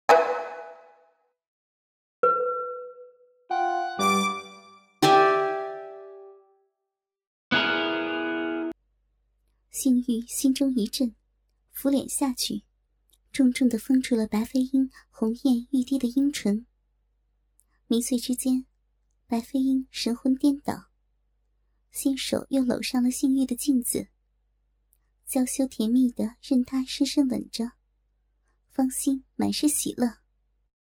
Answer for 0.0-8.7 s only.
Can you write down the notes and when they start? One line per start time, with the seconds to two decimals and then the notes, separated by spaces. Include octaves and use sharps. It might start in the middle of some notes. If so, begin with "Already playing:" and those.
0.09 B4 E5 G#5
2.23 B4
3.51 F4 F#5 G5
3.99 G2 G3 G4 D5 D6
5.02 G4 D5 E5 G#5
7.52 B3 E4 G#4 A#4